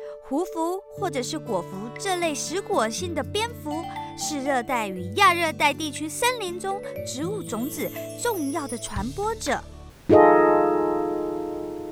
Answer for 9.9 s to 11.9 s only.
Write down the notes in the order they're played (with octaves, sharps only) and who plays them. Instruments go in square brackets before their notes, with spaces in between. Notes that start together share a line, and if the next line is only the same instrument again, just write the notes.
[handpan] D#4 F4 G#4 A4 D#5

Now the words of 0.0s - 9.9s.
胡蝠或者是果蝠这类食果性的蝙蝠，是热带与亚热带地区森林中植物种子重要的传播者。